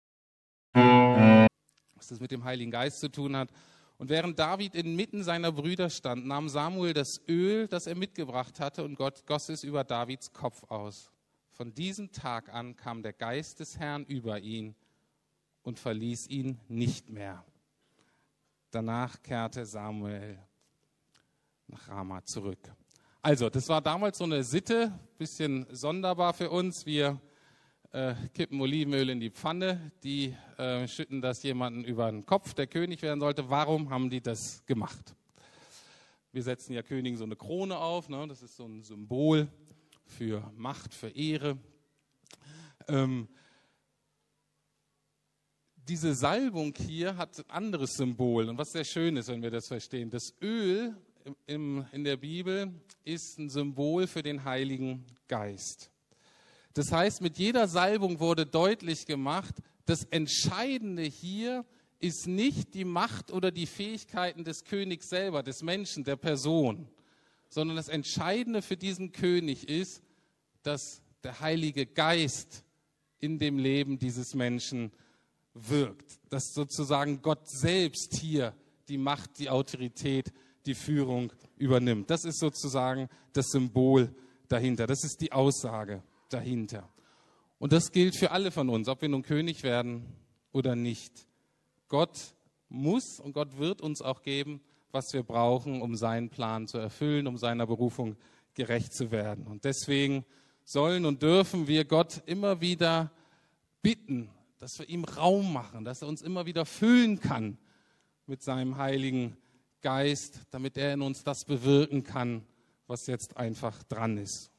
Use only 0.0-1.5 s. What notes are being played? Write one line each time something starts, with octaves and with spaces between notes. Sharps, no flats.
B2
A2